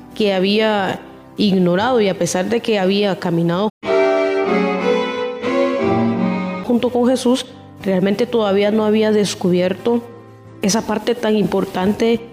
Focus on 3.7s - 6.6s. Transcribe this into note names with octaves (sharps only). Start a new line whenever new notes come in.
D4 G4 A#4 E5
F#3 G3 A3 C#4 F#4 G#4
C4 A4 B4
C4 F4 B4 C#5
F#2 A#2 A#3 E4 G4
F#3 G#3 D#4